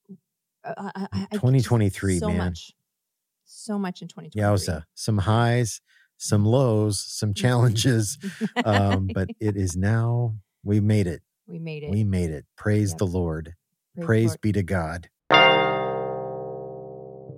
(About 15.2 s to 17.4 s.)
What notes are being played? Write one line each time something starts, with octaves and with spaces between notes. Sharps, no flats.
C2 D#3 F5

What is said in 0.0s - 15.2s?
Uh, I, I, I- I- 2023, so man. much, so much in 2023. Yowza. Some highs, some lows, some challenges. um, but it is now, we made it. we made it. We made it. Praise Yep. the Lord. Praise Praise, the Lord. be to God.